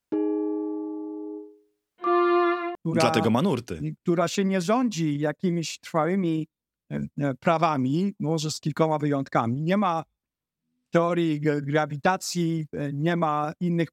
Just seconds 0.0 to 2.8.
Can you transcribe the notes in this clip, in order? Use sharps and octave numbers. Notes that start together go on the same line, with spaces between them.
D#4 G#4
F4 D6